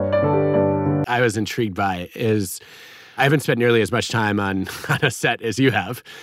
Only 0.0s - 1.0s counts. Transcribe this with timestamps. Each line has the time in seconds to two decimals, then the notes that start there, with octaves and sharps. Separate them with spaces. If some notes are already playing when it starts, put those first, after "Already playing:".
Already playing: G2 C#5
0.13 D5
0.22 D3 A4
0.33 G4
0.54 G2 D5
0.86 D3